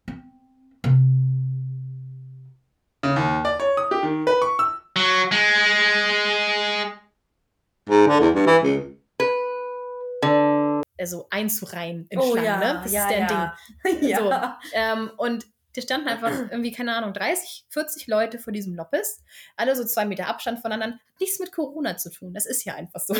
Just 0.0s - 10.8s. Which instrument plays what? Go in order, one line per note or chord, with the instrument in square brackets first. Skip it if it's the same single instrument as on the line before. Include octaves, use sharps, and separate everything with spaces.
[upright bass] C4
C3
[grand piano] C#3
D#2
D5
C#5
D#6
G4
D#3
B4
C#6
E6
[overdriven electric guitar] F#3
G#3
[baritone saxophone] G#2
D3
E2
G2
E3
C#2
[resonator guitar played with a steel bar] B4
D3